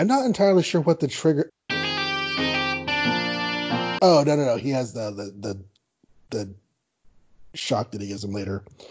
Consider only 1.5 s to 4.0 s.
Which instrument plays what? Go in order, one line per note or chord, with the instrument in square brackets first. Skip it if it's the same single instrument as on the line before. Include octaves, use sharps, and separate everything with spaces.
[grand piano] F2 D#3 G#3 C4 [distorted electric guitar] G4
[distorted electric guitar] G#4
G4
[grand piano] F2 D#3 G#3 C4 [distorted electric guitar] D#4
[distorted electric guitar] G4
D4
[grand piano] A#2 F3 A#3
[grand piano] A#2 F3 A#3 [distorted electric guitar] C4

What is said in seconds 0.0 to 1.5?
I'm not entirely sure what the trigger.